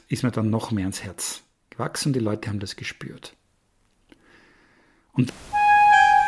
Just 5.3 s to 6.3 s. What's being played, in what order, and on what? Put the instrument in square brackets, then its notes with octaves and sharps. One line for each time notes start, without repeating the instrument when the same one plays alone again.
[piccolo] G#5
[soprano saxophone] G5